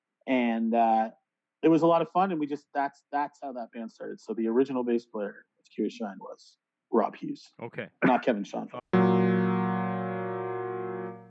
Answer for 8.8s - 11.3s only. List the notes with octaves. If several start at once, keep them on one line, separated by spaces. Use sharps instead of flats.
A#2 F#3